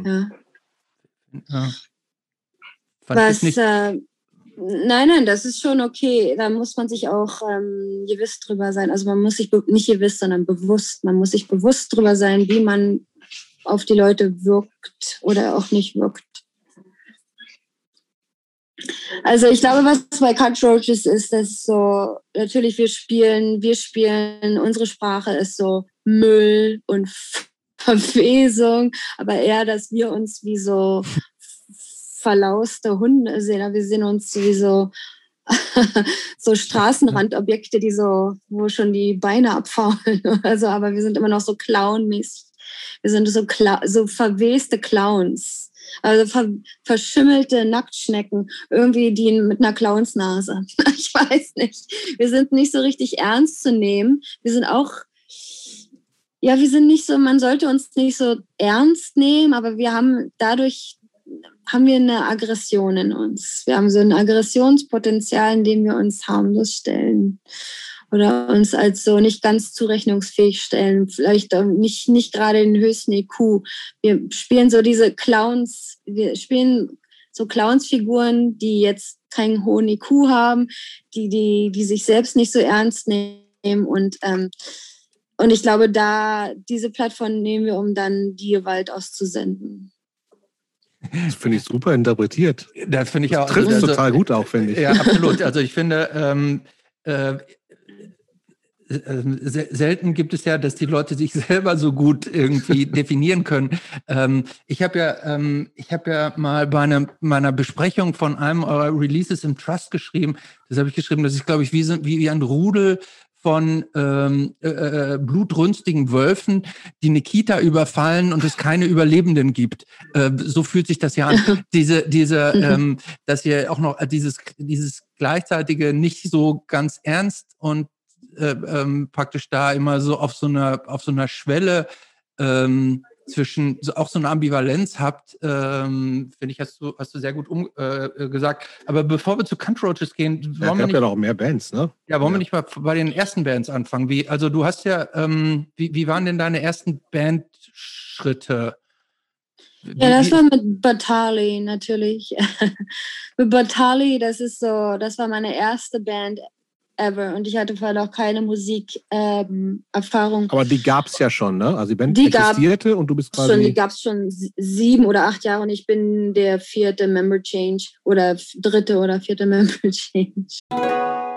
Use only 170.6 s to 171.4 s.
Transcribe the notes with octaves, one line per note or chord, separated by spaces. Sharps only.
B3
B4
C#5
G#4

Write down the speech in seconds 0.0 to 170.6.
ja. ja. Was, äh, nein, nein, das ist schon okay. Da muss man sich auch ähm, gewiss drüber sein. Also man muss sich nicht gewiss, sondern bewusst. Man muss sich bewusst drüber sein, wie man auf die Leute wirkt oder auch nicht wirkt. Also ich glaube, was bei Cut Roaches ist, dass so, natürlich wir spielen, wir spielen, unsere Sprache ist so Müll und Verwesung, aber eher, dass wir uns wie so verlauste Hunde sehen. Wir sehen uns wie so, so Straßenrandobjekte, die so, wo schon die Beine abfaulen oder so, aber wir sind immer noch so clownmäßig. Wir sind so, so verweste Clowns. Also ver verschimmelte Nacktschnecken, irgendwie die mit einer Clownsnase. Ich weiß nicht. Wir sind nicht so richtig ernst zu nehmen. Wir sind auch, ja, wir sind nicht so, man sollte uns nicht so ernst nehmen, aber wir haben dadurch haben wir eine Aggression in uns. Wir haben so ein Aggressionspotenzial, in dem wir uns harmlos stellen oder uns als so nicht ganz zurechnungsfähig stellen, vielleicht nicht, nicht gerade den höchsten IQ. Wir spielen so diese Clowns, wir spielen so Clownsfiguren, die jetzt keinen hohen IQ haben, die, die, die sich selbst nicht so ernst nehmen und ähm, und ich glaube, da diese Plattform nehmen wir, um dann die Gewalt auszusenden. Das finde ich super interpretiert. Das finde ich auch. Trifft also, total gut auch, finde ich. Ja, absolut. Also ich finde, ähm, äh, ähm, selten gibt es ja, dass die Leute sich selber so gut irgendwie definieren können. Ähm, ich habe ja, ähm, ich habe ja mal bei einer, meiner Besprechung von einem eurer Releases im Trust geschrieben. Das habe ich geschrieben, dass ich glaube ich wie, wie, wie ein Rudel von ähm, äh, äh, blutrünstigen Wölfen, die eine Kita überfallen und es keine Überlebenden gibt. Äh, so fühlt sich das ja an. diese, diese, ähm, dass ihr auch noch dieses, dieses gleichzeitige nicht so ganz ernst und äh, ähm, praktisch da immer so auf so einer, auf so einer Schwelle ähm, zwischen so auch so eine Ambivalenz habt, ähm, finde ich, hast du, hast du sehr gut um, äh, gesagt. Aber bevor wir zu Country Roaches gehen, wollen ja, wir nicht, ja noch mehr Bands, ne? Ja, wollen ja. wir nicht mal bei den ersten Bands anfangen? Wie, also du hast ja, ähm, wie, wie waren denn deine ersten Bandschritte? Ja, das war mit Batali natürlich. mit Batali, das ist so, das war meine erste Band ever. Und ich hatte vorher auch keine Musikerfahrung. Ähm, Aber die gab es ja schon, ne? Also die Band die existierte gab und du bist quasi. Schon, die gab es schon sieben oder acht Jahre und ich bin der vierte Member Change oder dritte oder vierte Member Change.